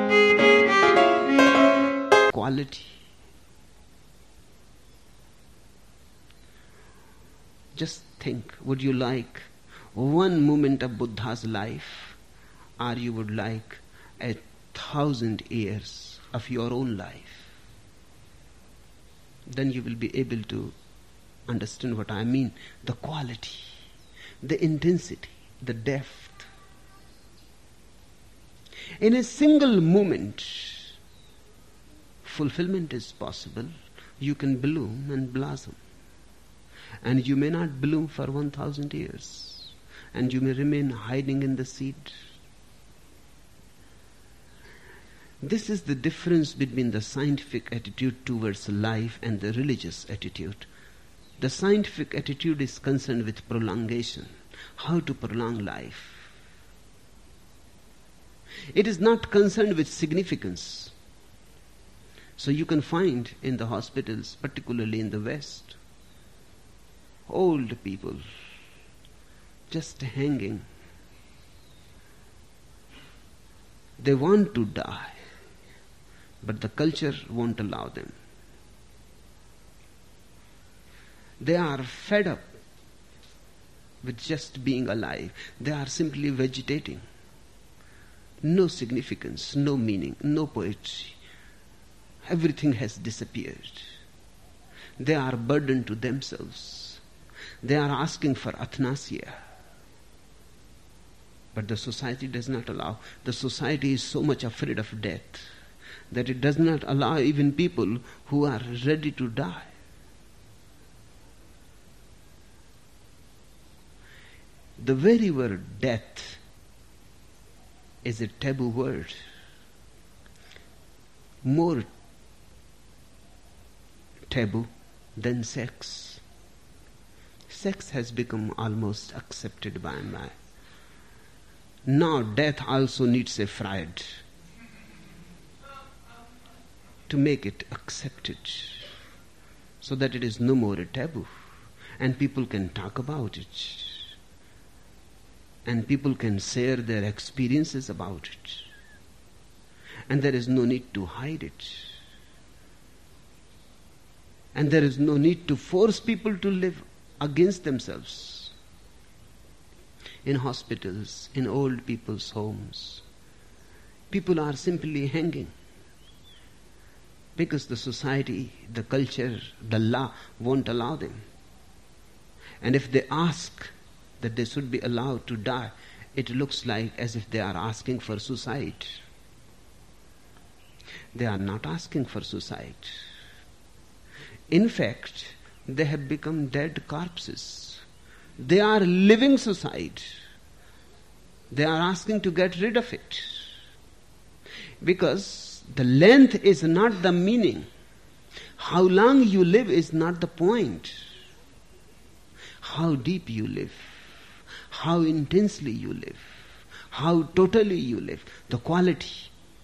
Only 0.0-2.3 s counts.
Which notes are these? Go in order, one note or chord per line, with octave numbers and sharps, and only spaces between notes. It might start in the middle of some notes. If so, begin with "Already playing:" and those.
Already playing: G#3 C4
G#4
A#3 C#4 G#4
G4
F4 G#4
E4 C#5 F5
C#4
C5
C#5
C5 E5
G#4 C5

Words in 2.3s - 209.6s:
quality. Just think would you like one moment of Buddha's life, or you would like a thousand years of your own life. Then you will be able to understand what I mean the quality, the intensity, the depth. In a single moment, fulfillment is possible. You can bloom and blossom. And you may not bloom for 1000 years and you may remain hiding in the seed. This is the difference between the scientific attitude towards life and the religious attitude. The scientific attitude is concerned with prolongation, how to prolong life. It is not concerned with significance. So you can find in the hospitals, particularly in the West, old people just hanging. They want to die, but the culture won't allow them. They are fed up with just being alive. They are simply vegetating. No significance, no meaning, no poetry. Everything has disappeared. They are burdened to themselves. They are asking for euthanasia. But the society does not allow. The society is so much afraid of death that it does not allow even people who are ready to die. The very word death is a taboo word. More taboo than sex. Sex has become almost accepted by and by. Now death also needs a Freud to make it accepted so that it is no more a taboo and people can talk about it and people can share their experiences about it and there is no need to hide it and there is no need to force people to live against themselves in hospitals, in old people's homes. People are simply hanging because the society, the culture, the law won't allow them. And if they ask that they should be allowed to die, it looks like as if they are asking for suicide. They are not asking for suicide. In fact, they have become dead corpses. They are living suicide. They are asking to get rid of it. Because the length is not the meaning. How long you live is not the point. How deep you live. How intensely you live. How totally you live. The quality.